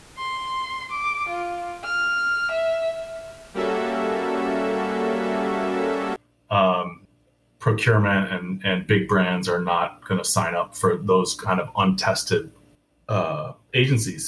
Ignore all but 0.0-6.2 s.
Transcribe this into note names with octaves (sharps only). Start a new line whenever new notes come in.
C6
D6
F4
F6
E5
G3 A#3 C#4 F#4 A4 E5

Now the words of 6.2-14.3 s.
um, procurement and, and big brands are not going to sign up for those kind of untested uh, agencies.